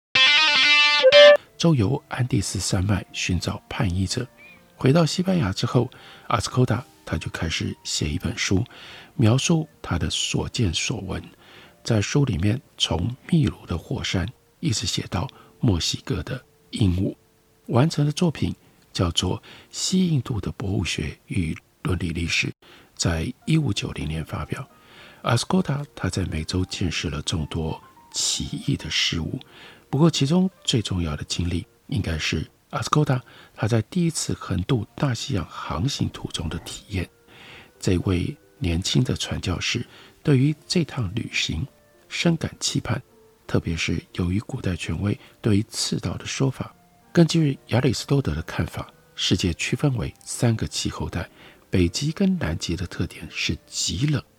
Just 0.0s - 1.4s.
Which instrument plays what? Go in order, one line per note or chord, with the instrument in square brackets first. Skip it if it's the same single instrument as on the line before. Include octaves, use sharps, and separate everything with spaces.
[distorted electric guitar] C4
D4
D#4
D4
C4
D4
[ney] C5
[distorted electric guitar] C4 [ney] D5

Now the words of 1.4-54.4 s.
周游安第斯山脉寻找叛逆者。回到西班牙之后，阿斯科达他就开始写一本书，描述他的所见所闻。在书里面，从秘鲁的火山。一直写到墨西哥的鹦鹉，完成的作品叫做《西印度的博物学与伦理历史》，在一五九零年发表。阿斯科达他在美洲见识了众多奇异的事物，不过其中最重要的经历，应该是阿斯科达他在第一次横渡大西洋航行途中的体验。这位年轻的传教士对于这趟旅行深感期盼。特别是由于古代权威对于赤道的说法，根据亚里士多德的看法，世界区分为三个气候带，北极跟南极的特点是极冷，